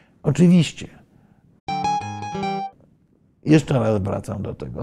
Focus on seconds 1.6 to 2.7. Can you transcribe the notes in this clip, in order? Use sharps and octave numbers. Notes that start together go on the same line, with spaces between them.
D3 F#3 G5
G#5
G#2 G#5
G#5
E3 G3
G5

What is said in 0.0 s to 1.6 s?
Oczywiście,